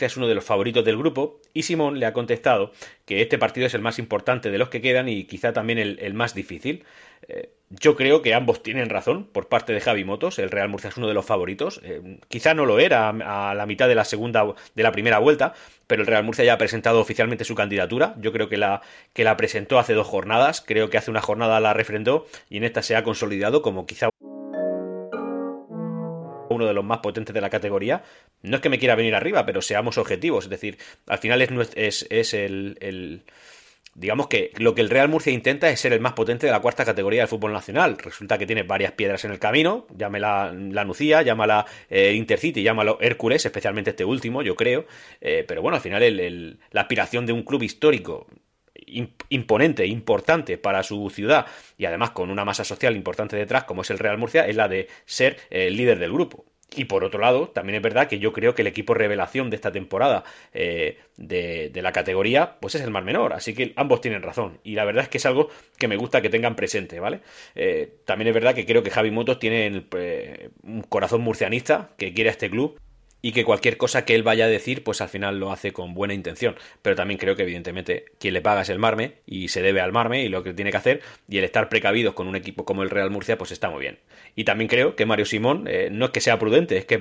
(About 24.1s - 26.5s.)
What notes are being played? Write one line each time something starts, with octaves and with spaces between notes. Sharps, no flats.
G#3 C#4 D#4
F#3 A#4 D#5
G3 A#3 C#4 G#4 A4 C5
E3 A3
A#2 C#3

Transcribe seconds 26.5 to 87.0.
uno de los más potentes de la categoría. No es que me quiera venir arriba, pero seamos objetivos. Es decir, al final es, es, es el digamos que lo que el Real Murcia intenta es ser el más potente de la cuarta categoría del fútbol nacional. Resulta que tiene varias piedras en el camino, llámela la Nucía, llámala eh, Intercity, llámalo Hércules, especialmente este último, yo creo. Eh, pero bueno, al final la aspiración de un club histórico imponente, importante para su ciudad y además con una masa social importante detrás, como es el Real Murcia, es la de ser el líder del grupo. Y por otro lado, también es verdad que yo creo que el equipo revelación de esta temporada eh, de, la categoría, pues es el Mar Menor. Así que ambos tienen razón. Y la verdad es que es algo que me gusta que tengan presente, ¿vale? Eh, también es verdad que creo que Javi Motos tiene eh, un corazón murcianista que quiere a este club y que cualquier cosa que él vaya a decir, pues al final lo hace con buena intención. Pero también creo que evidentemente quien le paga es el Marme y se debe al Marme y lo que tiene que hacer y el estar precavidos con un equipo como el Real Murcia, pues está muy bien. Y también creo que Mario Simón eh, no es que sea prudente, es que es